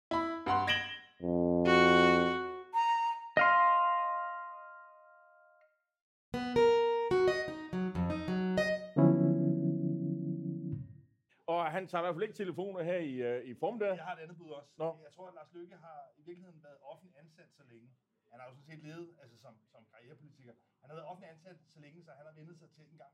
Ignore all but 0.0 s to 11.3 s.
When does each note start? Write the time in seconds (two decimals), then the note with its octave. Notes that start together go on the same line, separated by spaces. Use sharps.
0.11 E4 B5
0.46 G2 F#5 C6
0.67 G#6 A#6 D7 E7 F#7 G7
1.22 F2
1.66 F#4
2.74 A#5
3.37 D#5 F5 C6
6.34 B3
6.56 A#4
7.11 F#4
7.28 D#5
7.48 D#4
7.73 F#3
7.95 F2
8.10 D#4
8.28 F#3
8.58 D#5
8.96 D3 F3 F#3 B3 C#4 E4